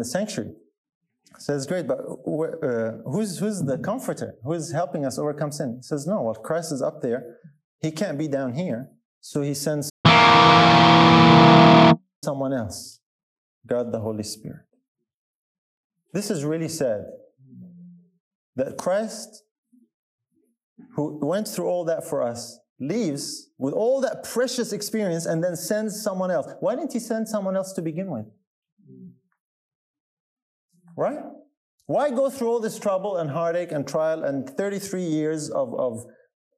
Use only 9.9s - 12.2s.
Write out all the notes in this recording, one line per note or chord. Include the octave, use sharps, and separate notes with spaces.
E3 A#3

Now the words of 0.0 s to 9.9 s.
sanctuary. I says, great, but uh, who's, who's the comforter? Who's helping us overcome sin? He says, no, well, Christ is up there. He can't be down here. So he sends